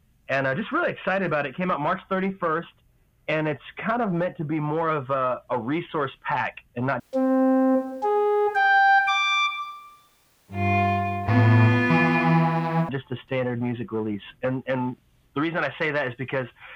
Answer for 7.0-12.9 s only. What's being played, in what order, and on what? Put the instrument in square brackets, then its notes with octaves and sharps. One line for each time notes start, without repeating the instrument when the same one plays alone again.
[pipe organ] C4
G#4
G5
D6
[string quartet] G2 F4
[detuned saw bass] A2 [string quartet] B3 F4
[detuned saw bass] E3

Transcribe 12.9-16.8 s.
just a standard music release. And and the reason I say that is because